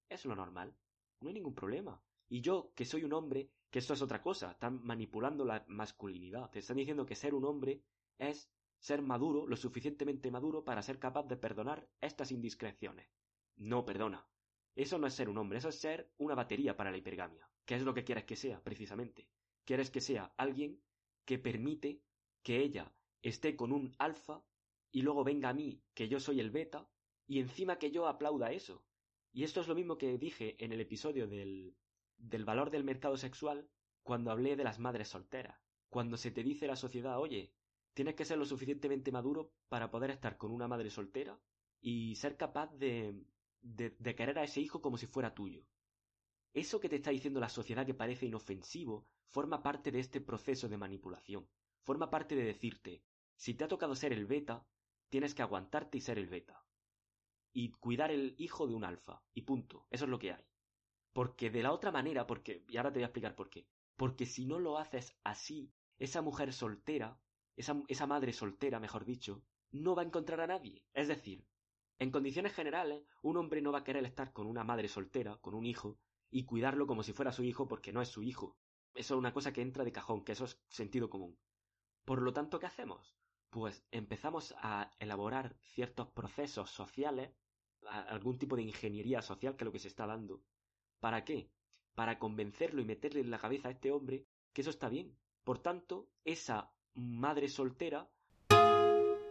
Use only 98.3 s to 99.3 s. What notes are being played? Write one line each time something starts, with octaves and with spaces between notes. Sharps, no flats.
F4 G#4